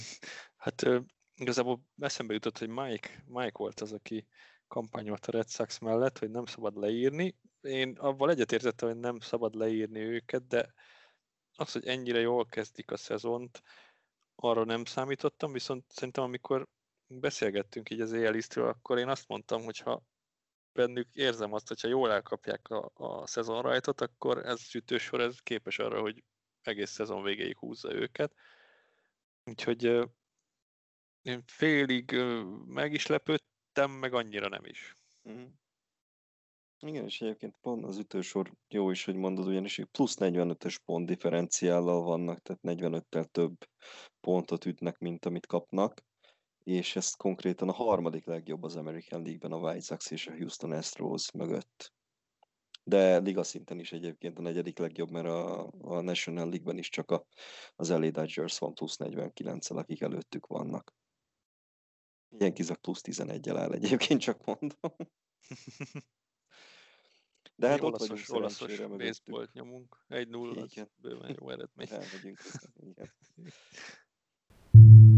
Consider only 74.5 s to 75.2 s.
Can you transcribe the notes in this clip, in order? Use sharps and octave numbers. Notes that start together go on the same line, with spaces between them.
A2